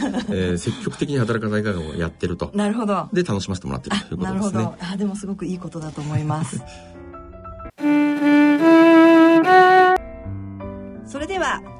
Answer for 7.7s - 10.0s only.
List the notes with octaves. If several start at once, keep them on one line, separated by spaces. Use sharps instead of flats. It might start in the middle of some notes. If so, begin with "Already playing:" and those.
D4
D4
E4
F#4